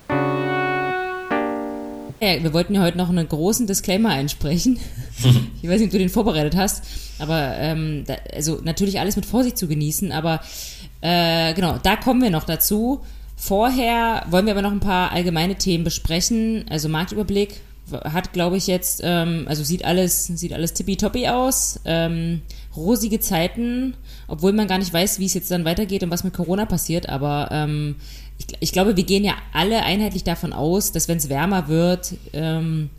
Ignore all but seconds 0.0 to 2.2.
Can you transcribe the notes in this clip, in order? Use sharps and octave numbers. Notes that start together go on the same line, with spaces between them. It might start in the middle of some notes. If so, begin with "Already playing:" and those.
C#3 D4 F#4
A#3 D4 G4